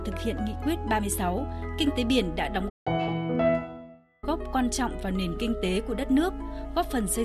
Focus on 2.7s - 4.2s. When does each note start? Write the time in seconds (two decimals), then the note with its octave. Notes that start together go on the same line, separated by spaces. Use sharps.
2.87 E3 F#5
3.08 E3
3.29 B3
3.39 E5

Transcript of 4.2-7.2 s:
góp quan trọng vào nền kinh tế của đất nước, góp phần xây